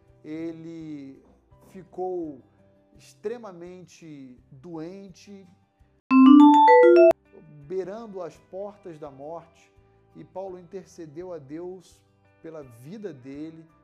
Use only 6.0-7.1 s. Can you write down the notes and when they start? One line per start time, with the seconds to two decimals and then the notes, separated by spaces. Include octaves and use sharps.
6.11 C4
6.26 D4
6.40 A5
6.54 A5
6.68 B4
6.83 F4
6.96 E5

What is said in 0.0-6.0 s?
ele ficou extremamente doente,